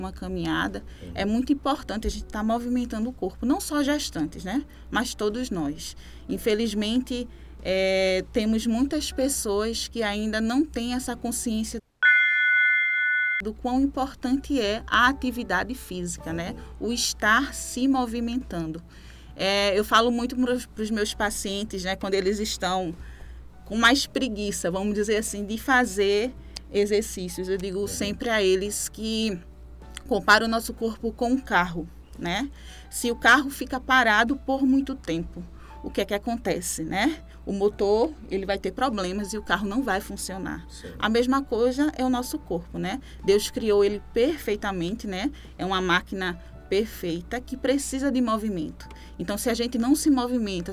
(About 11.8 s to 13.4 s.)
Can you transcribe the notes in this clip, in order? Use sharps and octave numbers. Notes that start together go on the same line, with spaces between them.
F#6 A6 C7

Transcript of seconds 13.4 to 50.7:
do quão importante é a atividade física, né? O estar se movimentando. É, eu falo muito para os meus pacientes, né? Quando eles estão com mais preguiça, vamos dizer assim, de fazer exercícios. Eu digo sempre a eles que compara o nosso corpo com um carro, né? Se o carro fica parado por muito tempo, o que é que acontece, né? O motor, ele vai ter problemas e o carro não vai funcionar. Sim. A mesma coisa é o nosso corpo, né? Deus criou ele perfeitamente, né? É uma máquina perfeita que precisa de movimento. Então, se a gente não se movimenta,